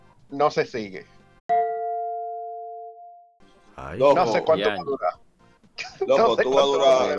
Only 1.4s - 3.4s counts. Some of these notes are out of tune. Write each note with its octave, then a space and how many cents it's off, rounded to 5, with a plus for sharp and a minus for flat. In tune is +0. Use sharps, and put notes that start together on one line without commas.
A4 +25 F5 +0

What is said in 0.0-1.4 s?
no se sigue.